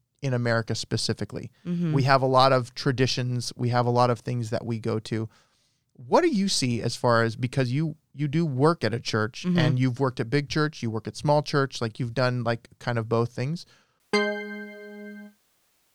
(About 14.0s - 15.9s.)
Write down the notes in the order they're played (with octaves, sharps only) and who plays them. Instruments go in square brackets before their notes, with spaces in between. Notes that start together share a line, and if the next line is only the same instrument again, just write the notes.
[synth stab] G#3 G6 C7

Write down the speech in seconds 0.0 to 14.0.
in America specifically. Mhm. We have a lot of traditions, we have a lot of things that we go to. What do you see as far as because you you do work at a church Mhm. and you've worked at big church, you work at small church, like you've done like kind of both things.